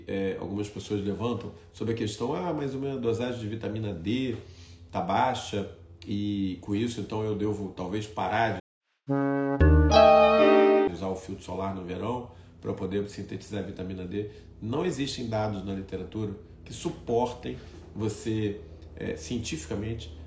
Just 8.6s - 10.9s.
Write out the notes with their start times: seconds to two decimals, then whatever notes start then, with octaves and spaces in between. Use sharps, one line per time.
9.08 C#3
9.61 D#2 D4
9.92 A3 D#5 E5 G5 G#5
10.36 D4 D#4 G4